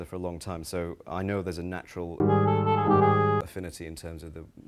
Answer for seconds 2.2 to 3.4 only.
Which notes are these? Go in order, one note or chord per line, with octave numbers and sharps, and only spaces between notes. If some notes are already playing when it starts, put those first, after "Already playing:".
Already playing: G#2 D#3 G3
G#4
A4
A4
G#4
G#2 D#3 G3 G4
G#4